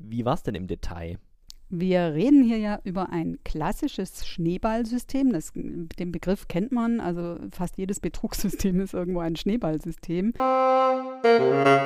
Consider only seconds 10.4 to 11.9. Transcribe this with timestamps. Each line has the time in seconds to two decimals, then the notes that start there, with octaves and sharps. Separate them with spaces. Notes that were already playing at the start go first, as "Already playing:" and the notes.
Already playing: C4
11.24 A#3
11.39 C3
11.51 C#3
11.65 C#3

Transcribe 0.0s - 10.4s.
Wie war es denn im Detail? Wir reden hier ja über ein klassisches Schneeballsystem. Das, den Begriff kennt man. Also fast jedes Betrugssystem ist irgendwo ein Schneeballsystem.